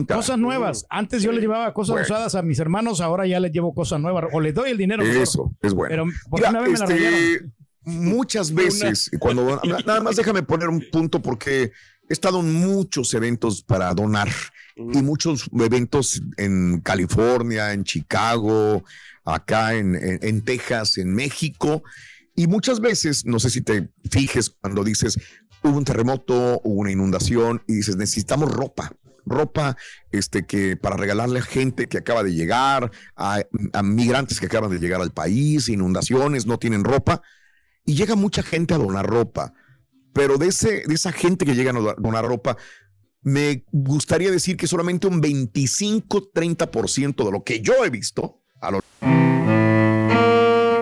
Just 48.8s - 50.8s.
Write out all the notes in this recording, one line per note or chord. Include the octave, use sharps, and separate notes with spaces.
C3 E3
A2
A#3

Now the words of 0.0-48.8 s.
cara. cosas nuevas. Antes yo le llevaba cosas Bueno. usadas a mis hermanos, ahora ya les llevo cosas nuevas. O les doy el dinero. mejor. Eso, es bueno. Pero por Mira, una vez me la este. Muchas veces, cuando nada más déjame poner un punto porque he estado en muchos eventos para donar y muchos eventos en California, en Chicago, acá en, en- en Texas, en México. Y muchas veces, no sé si te fijes cuando dices, hubo un terremoto, hubo una inundación y dices, necesitamos ropa. Ropa este, que para regalarle a gente que acaba de llegar, a, a migrantes que acaban de llegar al país, inundaciones, no tienen ropa. Y llega mucha gente a donar ropa. Pero de, ese, de esa gente que llega a do- donar ropa, me gustaría decir que solamente un 25-30% de lo que yo he visto a lo